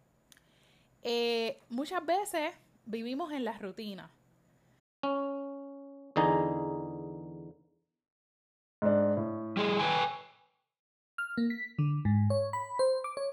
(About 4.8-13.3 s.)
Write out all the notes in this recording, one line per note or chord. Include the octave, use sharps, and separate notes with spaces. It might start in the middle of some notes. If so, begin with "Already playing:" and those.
C#4
E2 D3 D#4 G#4 A#5
G#2 D4
A2
G3 G#4
B4 G5 G#5
F6
A#3
B6
D3
G#2
C#5
B5
C5
D6
C#5